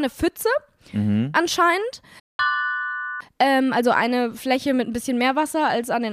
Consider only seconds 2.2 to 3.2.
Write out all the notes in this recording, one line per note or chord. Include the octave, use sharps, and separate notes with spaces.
C6 D6 F#6 A6